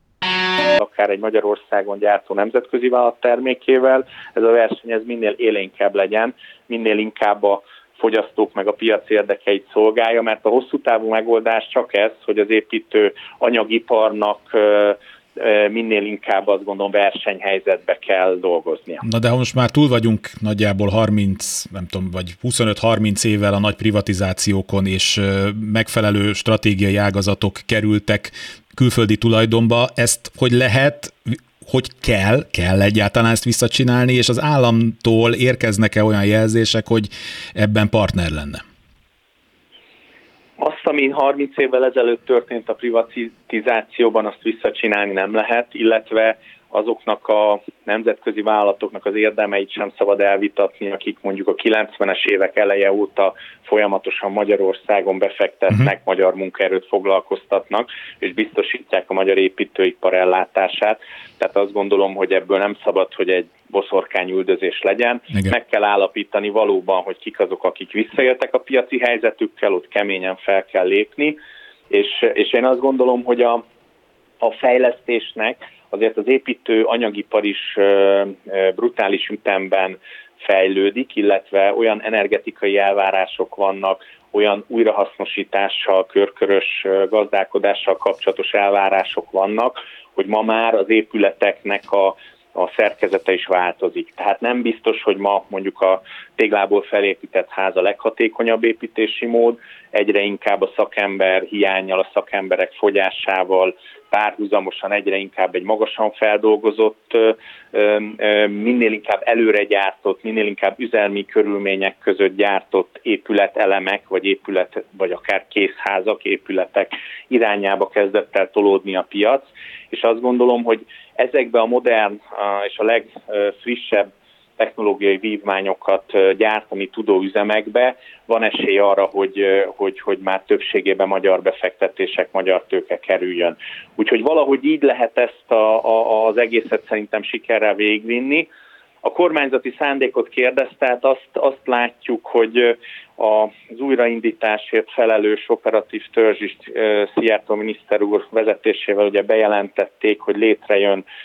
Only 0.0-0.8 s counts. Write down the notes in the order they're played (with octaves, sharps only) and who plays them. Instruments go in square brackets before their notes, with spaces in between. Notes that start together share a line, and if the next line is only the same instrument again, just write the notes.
[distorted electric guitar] F#3
[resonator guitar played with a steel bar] D4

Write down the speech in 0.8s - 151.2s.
akár egy Magyarországon gyártó nemzetközi vállalat termékével, ez a verseny ez minél élénkebb legyen, minél inkább a fogyasztók meg a piac érdekeit szolgálja, mert a hosszú távú megoldás csak ez, hogy az építő anyagiparnak minél inkább azt gondolom versenyhelyzetbe kell dolgoznia. Na de most már túl vagyunk nagyjából 30, nem tudom, vagy 25-30 évvel a nagy privatizációkon, és megfelelő stratégiai ágazatok kerültek külföldi tulajdonba, ezt hogy lehet hogy kell, kell egyáltalán ezt visszacsinálni, és az államtól érkeznek-e olyan jelzések, hogy ebben partner lenne? Ami 30 évvel ezelőtt történt a privatizációban, azt visszacsinálni nem lehet, illetve azoknak a nemzetközi vállalatoknak az érdemeit sem szabad elvitatni, akik mondjuk a 90-es évek eleje óta folyamatosan Magyarországon befektetnek, uh-huh. magyar munkaerőt foglalkoztatnak, és biztosítják a magyar építőipar ellátását. Tehát azt gondolom, hogy ebből nem szabad, hogy egy boszorkányüldözés legyen. Igen. Meg kell állapítani valóban, hogy kik azok, akik visszaéltek a piaci helyzetükkel, ott keményen fel kell lépni, és, és én azt gondolom, hogy a, a fejlesztésnek azért az építő anyagipar is brutális ütemben fejlődik, illetve olyan energetikai elvárások vannak, olyan újrahasznosítással, körkörös gazdálkodással kapcsolatos elvárások vannak, hogy ma már az épületeknek a a szerkezete is változik. Tehát nem biztos, hogy ma mondjuk a téglából felépített ház a leghatékonyabb építési mód, egyre inkább a szakember hiányjal, a szakemberek fogyásával párhuzamosan egyre inkább egy magasan feldolgozott, minél inkább előre gyártott, minél inkább üzelmi körülmények között gyártott épületelemek, vagy épület, vagy akár készházak, épületek irányába kezdett el tolódni a piac, és azt gondolom, hogy ezekbe a modern és a legfrissebb technológiai vívmányokat gyártani tudó üzemekbe van esély arra, hogy, hogy, hogy már többségében magyar befektetések, magyar tőke kerüljön. Úgyhogy valahogy így lehet ezt a, a, az egészet szerintem sikerrel végvinni. A kormányzati szándékot kérdezte, tehát azt, azt látjuk, hogy az újraindításért felelős operatív törzsist Szijjártó miniszter úr vezetésével ugye bejelentették, hogy létrejön